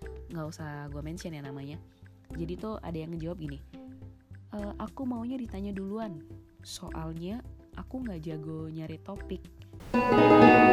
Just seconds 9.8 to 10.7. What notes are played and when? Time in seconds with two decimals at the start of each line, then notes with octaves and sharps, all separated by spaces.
9.94 B3 B4
10.12 G#4
10.18 D#4
10.30 G#4
10.41 B3
10.47 F#4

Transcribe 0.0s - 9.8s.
Nggak usah gue mention ya namanya. Jadi tuh ada yang ngejawab gini e, aku maunya ditanya duluan. Soalnya aku nggak jago nyari topik.